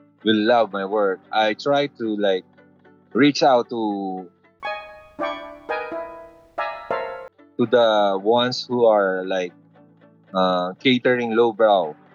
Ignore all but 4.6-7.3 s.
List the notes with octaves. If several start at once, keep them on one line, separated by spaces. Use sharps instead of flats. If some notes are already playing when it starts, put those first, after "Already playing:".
D#5 G#5 C#6
D4 E4 D5 G5 C#6
A#4 B4 D#5 G5 G#5 A#5
E4
D5 E5 F5 G#5 A#5
A#4 C5 C#5 E5 F5 A5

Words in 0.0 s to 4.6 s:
will love my work, I try to like reach out to